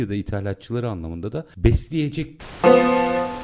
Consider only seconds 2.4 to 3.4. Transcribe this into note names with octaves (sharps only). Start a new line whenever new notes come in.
F3 B3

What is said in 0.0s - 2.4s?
ya da ithalatçıları anlamında da besleyecek